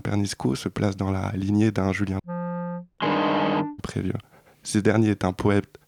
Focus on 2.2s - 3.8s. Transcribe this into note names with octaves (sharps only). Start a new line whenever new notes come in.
F3
G2 D#3 G#3 D4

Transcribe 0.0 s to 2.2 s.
Pernisco se place dans la lignée d'un Julien